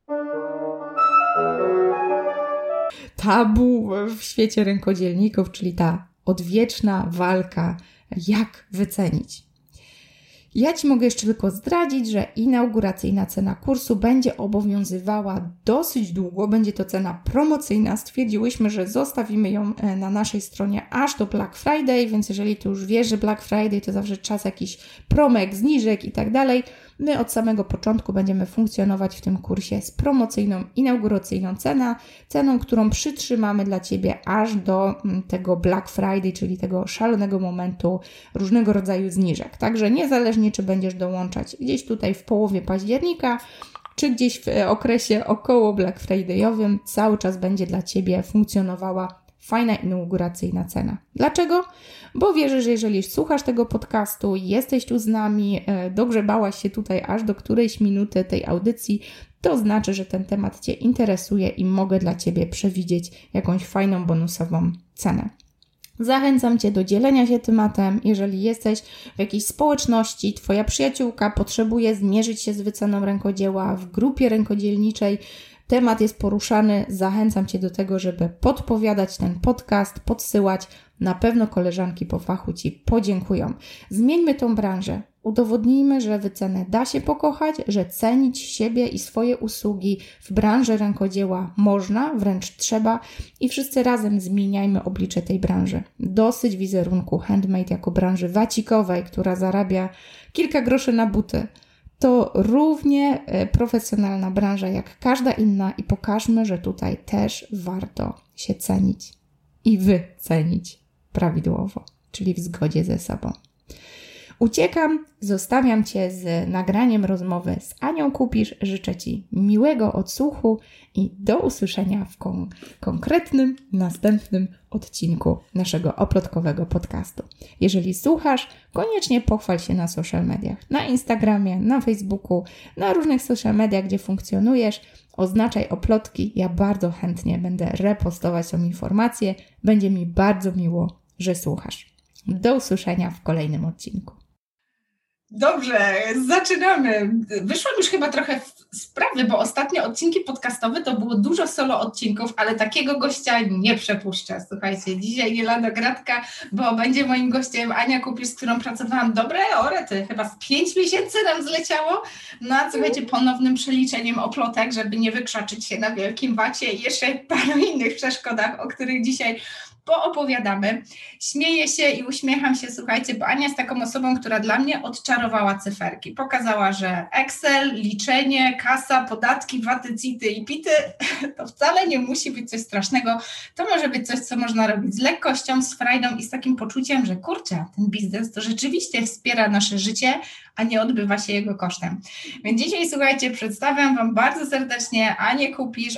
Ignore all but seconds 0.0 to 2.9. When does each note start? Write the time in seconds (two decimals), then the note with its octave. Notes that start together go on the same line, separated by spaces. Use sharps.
0.09 D4
0.32 D#3
0.79 D4
0.97 E6
1.20 F5
1.35 E2
1.58 F#3
1.91 G#5
2.09 D4
2.26 D5
2.69 E5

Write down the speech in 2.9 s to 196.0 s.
tabu w świecie rękodzielników, czyli ta odwieczna walka, jak wycenić. Ja Ci mogę jeszcze tylko zdradzić, że inauguracyjna cena kursu będzie obowiązywała dosyć długo. Będzie to cena promocyjna. Stwierdziłyśmy, że zostawimy ją e, na naszej stronie aż do Black Friday, więc jeżeli Ty już wiesz, że Black Friday to zawsze czas jakiś promek, zniżek i tak dalej, My od samego początku będziemy funkcjonować w tym kursie z promocyjną, inauguracyjną ceną, ceną, którą przytrzymamy dla Ciebie aż do mm, tego Black Friday, czyli tego szalonego momentu różnego rodzaju zniżek. Także niezależnie, czy będziesz dołączać gdzieś tutaj w połowie października, czy gdzieś w okresie około Black Fridayowym, cały czas będzie dla Ciebie funkcjonowała fajna inauguracyjna cena. Dlaczego? Bo wierzę, że jeżeli słuchasz tego podcastu, jesteś tu z nami, e, dogrzebałaś się tutaj aż do którejś minuty tej audycji, to znaczy, że ten temat Cię interesuje i mogę dla Ciebie przewidzieć jakąś fajną bonusową cenę. Zachęcam Cię do dzielenia się tematem. Jeżeli jesteś w jakiejś społeczności, Twoja przyjaciółka potrzebuje zmierzyć się z wyceną rękodzieła w grupie rękodzielniczej, temat jest poruszany, zachęcam Cię do tego, żeby podpowiadać ten podcast, podsyłać. Na pewno koleżanki po fachu Ci podziękują. Zmieńmy tą branżę. Udowodnijmy, że wycenę da się pokochać, że cenić siebie i swoje usługi w branży rękodzieła można, wręcz trzeba i wszyscy razem zmieniajmy oblicze tej branży. Dosyć wizerunku handmade jako branży wacikowej, która zarabia kilka groszy na buty to równie e, profesjonalna branża jak każda inna i pokażmy, że tutaj też warto się cenić i wycenić prawidłowo, czyli w zgodzie ze sobą. Uciekam, zostawiam Cię z nagraniem rozmowy z Anią Kupisz. Życzę Ci miłego odsłuchu i do usłyszenia w kon konkretnym, następnym odcinku naszego oplotkowego podcastu. Jeżeli słuchasz, koniecznie pochwal się na social mediach, na Instagramie, na Facebooku, na różnych social mediach, gdzie funkcjonujesz. Oznaczaj oplotki, ja bardzo chętnie będę repostować tą informację. Będzie mi bardzo miło, że słuchasz. Do usłyszenia w kolejnym odcinku. Dobrze, zaczynamy. Wyszłam już chyba trochę sprawy, bo ostatnie odcinki podcastowe to było dużo solo odcinków, ale takiego gościa nie przepuszczę. Słuchajcie, dzisiaj nie lada gratka, bo będzie moim gościem Ania Kupisz, z którą pracowałam dobre orety, chyba w pięć miesięcy nam zleciało, no, słuchajcie, ponownym przeliczeniem oplotek, żeby nie wykrzaczyć się na wielkim wacie i jeszcze paru innych przeszkodach, o których dzisiaj poopowiadamy. Śmieję się i uśmiecham się, słuchajcie, bo Ania jest taką osobą, która dla mnie odczarowała cyferki. Pokazała, że Excel, liczenie, kasa, podatki, waty, city i pity to wcale nie musi być coś strasznego. To może być coś, co można robić z lekkością, z frajdą i z takim poczuciem, że kurczę, ten biznes to rzeczywiście wspiera nasze życie, a nie odbywa się jego kosztem. Więc dzisiaj, słuchajcie, przedstawiam Wam bardzo serdecznie Anię Kupisz.